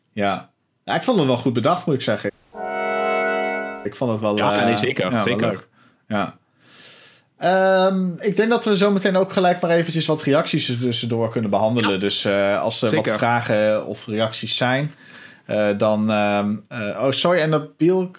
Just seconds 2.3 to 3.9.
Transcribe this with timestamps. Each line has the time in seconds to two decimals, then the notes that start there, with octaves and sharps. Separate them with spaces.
2.54 F#2 C#3 G#3 A#4 E5 F#5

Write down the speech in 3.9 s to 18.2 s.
Ik vond het wel... Ja, eh, nee, zeker, zeker. Ja. Ehm, ik denk dat we zo meteen ook gelijk maar eventjes wat reacties er tussendoor kunnen behandelen. Ja. Dus eh, als er Zeker. wat vragen of reacties zijn, eh, dan... ehm, eh, oh, sorry, en de Biel...